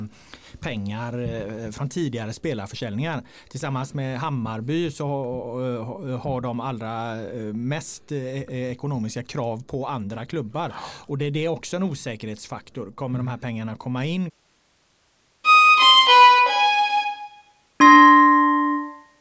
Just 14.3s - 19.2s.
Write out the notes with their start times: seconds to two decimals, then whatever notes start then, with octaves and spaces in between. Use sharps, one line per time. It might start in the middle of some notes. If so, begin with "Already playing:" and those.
15.45 D#6
15.79 C6
16.08 B4
16.48 G#5
17.80 D4 C6 A#6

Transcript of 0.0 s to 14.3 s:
eh, pengar eh, från tidigare spelarförsäljningar. Tillsammans med Hammarby så har de allra eh, mest eh, ekonomiska krav på andra klubbar. Och det, det är också en osäkerhetsfaktor. Kommer de här pengarna komma in?